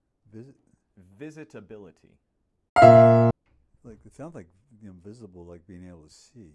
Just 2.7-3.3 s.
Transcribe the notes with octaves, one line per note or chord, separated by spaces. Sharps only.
F5
A#2 E5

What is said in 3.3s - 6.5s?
Like it sounds like know, like being able to see.